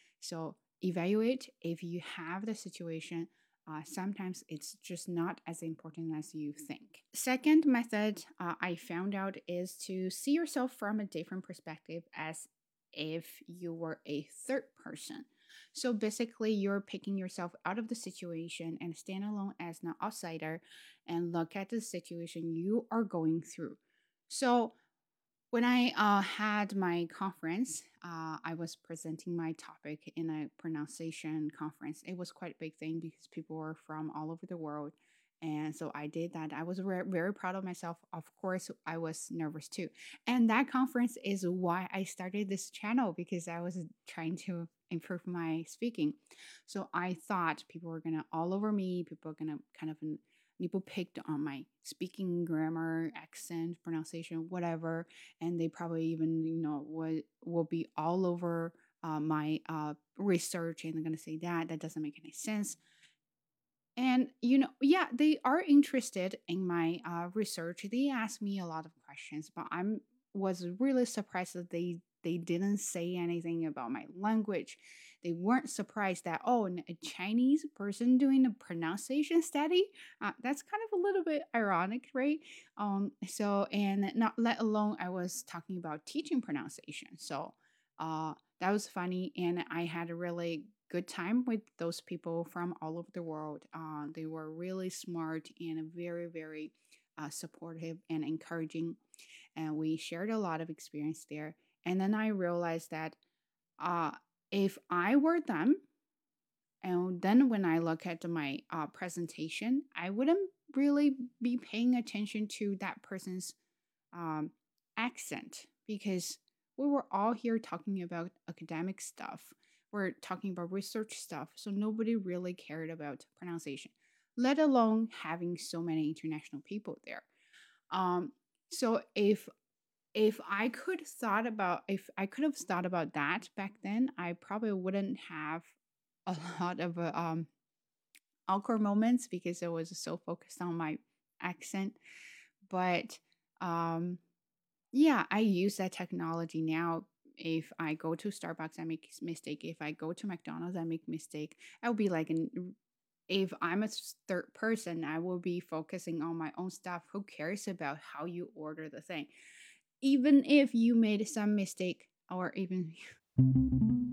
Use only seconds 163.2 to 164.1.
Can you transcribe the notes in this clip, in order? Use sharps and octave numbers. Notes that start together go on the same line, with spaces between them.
C3 C4
C2 C4
C3 C4
A3
B3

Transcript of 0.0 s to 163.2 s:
So evaluate if you have the situation. Uh, sometimes it's just not as important as you think. Second method uh, I found out is to see yourself from a different perspective as if you were a third person. So basically, you're picking yourself out of the situation and stand alone as an outsider and look at the situation you are going through. So when I uh, had my conference, uh, I was presenting my topic in a pronunciation conference. It was quite a big thing because people were from all over the world. And so I did that. I was re- very proud of myself. Of course, I was nervous too. And that conference is why I started this channel because I was trying to improve my speaking. So I thought people were going to all over me, people were going to kind of people picked on my speaking grammar accent pronunciation whatever and they probably even you know will will be all over uh, my uh, research and they're going to say that that doesn't make any sense. And you know yeah they are interested in my uh, research. They ask me a lot of questions but i'm was really surprised that they they didn't say anything about my language. They weren't surprised that, oh, a Chinese person doing a pronunciation study? Uh, that's kind of a little bit ironic, right? Um, so, and not let alone I was talking about teaching pronunciation. So, uh, that was funny. And I had a really good time with those people from all over the world. Uh, they were really smart and very, very uh, supportive and encouraging. And we shared a lot of experience there and then I realized that uh, if I were them, and then when I look at my uh, presentation, I wouldn't really be paying attention to that person's um, accent because we were all here talking about academic stuff. We're talking about research stuff. So nobody really cared about pronunciation, let alone having so many international people there. Um, so if if I could thought about if I could have thought about that back then, I probably wouldn't have a lot of uh, um awkward moments because I was so focused on my accent. But um yeah, I use that technology now. If I go to Starbucks, I make mistake. If I go to McDonald's, I make mistake. I'll be like an if I'm a third person, I will be focusing on my own stuff. Who cares about how you order the thing? Even if you made some mistake or even